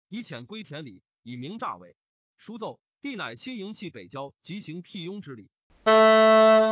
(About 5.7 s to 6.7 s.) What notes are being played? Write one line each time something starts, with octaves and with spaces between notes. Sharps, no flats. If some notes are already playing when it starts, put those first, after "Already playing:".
A3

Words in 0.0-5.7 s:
以遣归田里，以明诈伪。书奏，帝乃亲迎弃北郊，即行辟雍之礼。